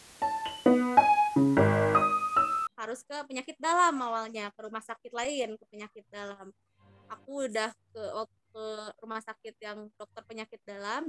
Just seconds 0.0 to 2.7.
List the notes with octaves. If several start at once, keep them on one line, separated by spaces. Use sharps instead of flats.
A5
F#7
B3
G#5
C#3
G#1
D#6
E6